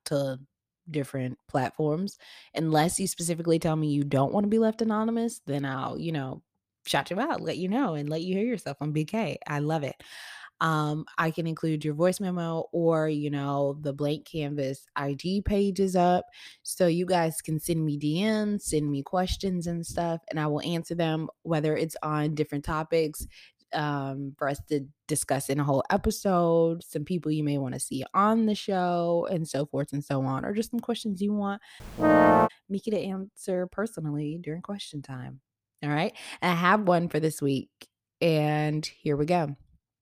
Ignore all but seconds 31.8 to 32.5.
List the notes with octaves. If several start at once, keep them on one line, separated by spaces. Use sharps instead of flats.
A#2 F3 A3 D#4